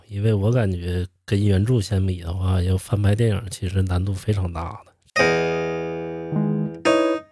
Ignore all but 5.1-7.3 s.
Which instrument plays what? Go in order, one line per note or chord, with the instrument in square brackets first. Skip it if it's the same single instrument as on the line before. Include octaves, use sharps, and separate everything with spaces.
[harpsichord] E2 D#5
[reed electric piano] D#3 G#3
[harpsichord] D#4 [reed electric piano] E4 B4 C#5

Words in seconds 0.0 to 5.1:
因为我感觉跟原著相比的话，要翻拍电影其实难度非常大的。